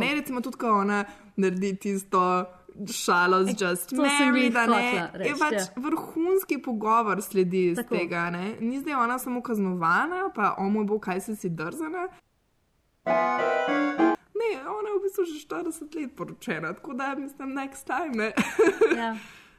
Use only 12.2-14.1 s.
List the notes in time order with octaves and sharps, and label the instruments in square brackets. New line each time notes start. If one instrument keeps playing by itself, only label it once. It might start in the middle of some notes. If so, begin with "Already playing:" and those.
[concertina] B3 F4 F#5 [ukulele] E5 G#5
[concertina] C4 B4 B5 [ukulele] A#4 D#5 E5
[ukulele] D4 [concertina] C#5 F5 F#5
[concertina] A#3 F4 G5 [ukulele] E4 G#4 G#5